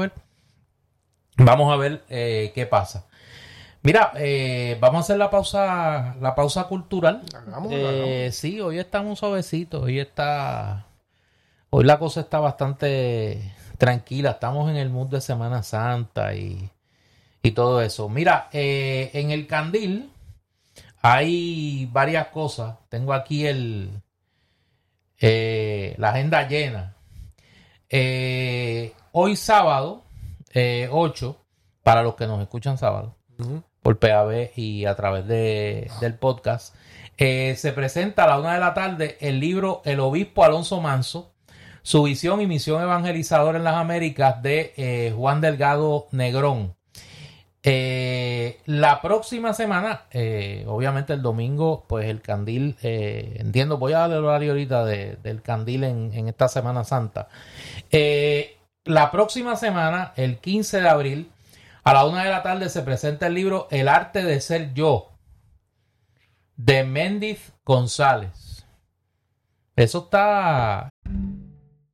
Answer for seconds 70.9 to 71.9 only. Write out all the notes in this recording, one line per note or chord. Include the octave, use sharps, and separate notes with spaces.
G3
D4
D3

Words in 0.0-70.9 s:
ver, vamos a ver eh, qué pasa. Mira, eh, vamos a hacer la pausa, la pausa cultural. Eh, sí, hoy estamos suavecitos, hoy está, hoy la cosa está bastante tranquila. Estamos en el mundo de Semana Santa y, y todo eso. Mira, en el Candil hay varias cosas. Tengo aquí el eh, la agenda llena. Eh, hoy sábado, 8, para los que nos escuchan sábado, por PAB y a través de, del podcast, se presenta a la una de la tarde el libro El Obispo Alonso Manso, su visión y misión evangelizadora en las Américas de Juan Delgado Negrón. Eh, la próxima semana, eh, obviamente el domingo, pues el candil, eh, entiendo, voy a darle el horario ahorita del candil en, esta Semana Santa. la próxima semana, el 15 de abril, a la una de la tarde, se presenta el libro El arte de ser yo, de Méndez González. Eso está